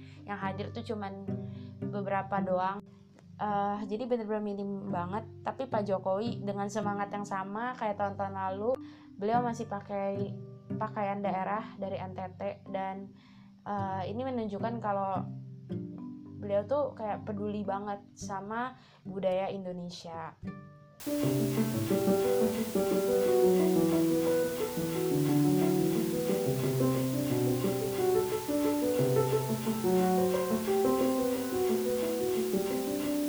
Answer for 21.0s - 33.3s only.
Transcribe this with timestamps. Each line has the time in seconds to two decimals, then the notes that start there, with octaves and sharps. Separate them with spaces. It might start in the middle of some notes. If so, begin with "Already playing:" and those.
21.06 D4
21.23 C3
21.39 A3
21.57 A3
21.74 A2
21.90 G3
22.07 G3
22.24 B3
22.41 A3
22.58 A3
22.75 G3
22.91 G3
23.08 B3
23.26 F#4
23.42 F#3
23.60 E4
23.76 E3
23.92 E4
24.10 B3
24.26 B4
24.43 B3
24.60 A4
24.77 E3
24.95 F#4
25.11 D3
25.28 D3
25.44 F#3
25.61 E4
25.79 E3
25.95 A3
26.12 B3
26.29 G3
26.46 C3
26.63 C3
26.80 C4
26.96 C4
27.13 D4
27.30 B2
27.47 C4
27.64 G3
27.80 A4
27.98 F#4
28.15 A4
28.31 A4
28.48 D4
28.64 A4
28.82 B3
28.99 C3
29.16 A4
29.32 A4
29.49 A3
29.66 A3
29.84 F#3
30.00 F#4
30.17 C5
30.34 C5
30.50 A3
30.67 G4
30.84 C4
31.01 C4
31.18 B3
31.35 B4
31.52 F#4
31.69 A3
31.85 B3
32.02 E4
32.20 F#4
32.36 A3
32.53 G3
32.70 C4
32.87 D4
33.03 D4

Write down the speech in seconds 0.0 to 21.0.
Yang hadir tuh cuman beberapa doang. Uh, jadi bener-bener minim banget. Tapi Pak Jokowi dengan semangat yang sama kayak tahun-tahun lalu beliau masih pakai pakaian daerah dari NTT dan uh, ini menunjukkan kalau beliau tuh kayak peduli banget sama budaya Indonesia.